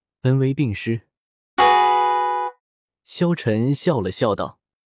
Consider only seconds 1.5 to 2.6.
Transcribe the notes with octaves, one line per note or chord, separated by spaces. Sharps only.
F#4 G#4 B4